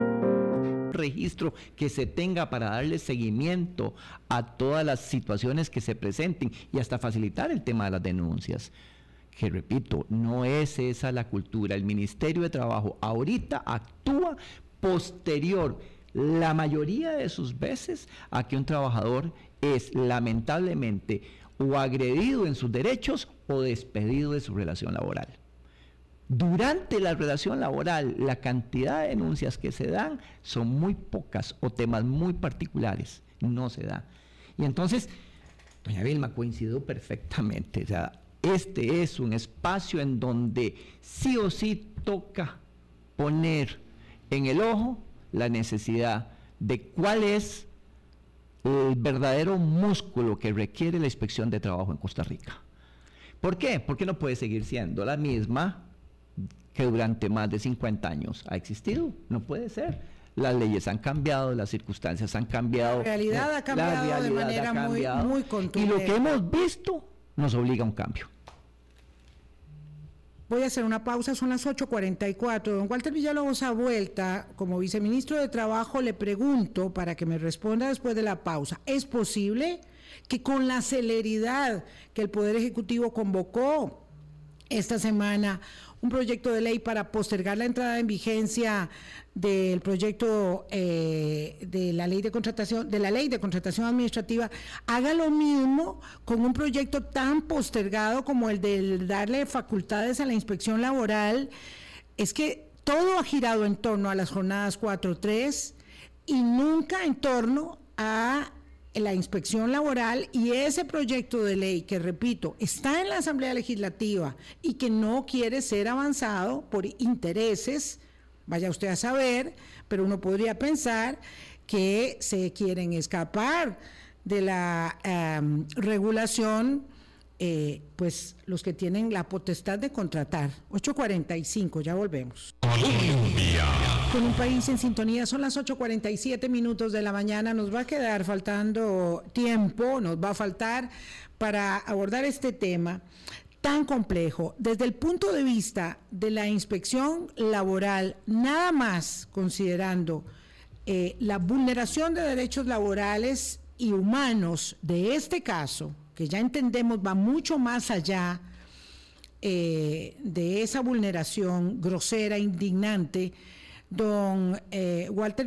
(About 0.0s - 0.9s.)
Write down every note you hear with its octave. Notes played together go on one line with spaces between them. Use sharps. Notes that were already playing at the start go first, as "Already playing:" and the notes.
Already playing: A#2 G3 C4 A#4
G3 C4
C3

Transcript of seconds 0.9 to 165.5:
registro que se tenga para darle seguimiento a todas las situaciones que se presenten y hasta facilitar el tema de las denuncias? Que repito, no es esa la cultura. El Ministerio de Trabajo ahorita actúa posterior la mayoría de sus veces a que un trabajador es lamentablemente o agredido en sus derechos o despedido de su relación laboral. Durante la relación laboral, la cantidad de denuncias que se dan son muy pocas o temas muy particulares. No se da. Y entonces, doña Vilma coincidió perfectamente. O sea, este es un espacio en donde sí o sí toca poner en el ojo la necesidad de cuál es el verdadero músculo que requiere la inspección de trabajo en Costa Rica. ¿Por qué? Porque no puede seguir siendo la misma que durante más de 50 años ha existido. No puede ser. Las leyes han cambiado, las circunstancias han cambiado. La realidad ha cambiado de manera muy, muy contundente. Y lo que hemos visto nos obliga a un cambio. Voy a hacer una pausa, son las 8.44. Don Walter Villalobos a vuelta, como viceministro de Trabajo, le pregunto para que me responda después de la pausa, ¿es posible que con la celeridad que el Poder Ejecutivo convocó esta semana un proyecto de ley para postergar la entrada en vigencia del proyecto eh, de la ley de contratación, de la ley de contratación administrativa, haga lo mismo con un proyecto tan postergado como el de darle facultades a la inspección laboral. Es que todo ha girado en torno a las jornadas 4-3 y nunca en torno a la inspección laboral y ese proyecto de ley que, repito, está en la Asamblea Legislativa y que no quiere ser avanzado por intereses, vaya usted a saber, pero uno podría pensar que se quieren escapar de la em, regulación, eh, pues los que tienen la potestad de contratar. 8.45, ya volvemos. Colombia con un país en sintonía. Son las 8.47 minutos de la mañana. Nos va a quedar faltando tiempo, nos va a faltar para abordar este tema tan complejo. Desde el punto de vista de la inspección laboral, nada más considerando eh, la vulneración de derechos laborales y humanos de este caso, que ya entendemos va mucho más allá eh, de esa vulneración grosera, indignante, don eh, Walter